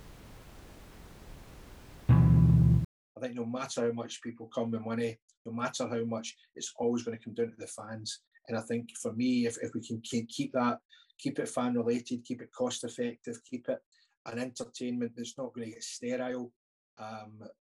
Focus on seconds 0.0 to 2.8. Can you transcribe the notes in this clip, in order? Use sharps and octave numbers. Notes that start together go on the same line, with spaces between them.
D2 B2 E3 F3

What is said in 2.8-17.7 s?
I think no matter how much people come with money, no matter how much, it's always going to come down to the fans. And I think for me, if, if we can keep, that, keep it fan related, keep it cost effective, keep it an entertainment that's not going to get sterile, um,